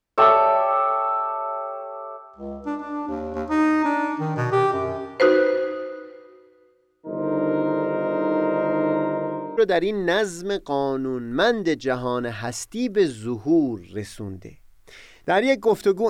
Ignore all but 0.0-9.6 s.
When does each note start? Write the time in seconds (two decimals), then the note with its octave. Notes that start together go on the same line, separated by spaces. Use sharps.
0.18 G4 A4 C#5 E5
2.36 C#2
2.66 D4
2.81 D4
3.08 D#2
3.34 D#2
3.50 D#4
3.84 D4
4.19 D#3
4.36 B2
4.52 G4
4.73 F#2
5.20 D#4 F#4 B4 C5
7.07 G1 D3 D#3 D#4 A#4 C5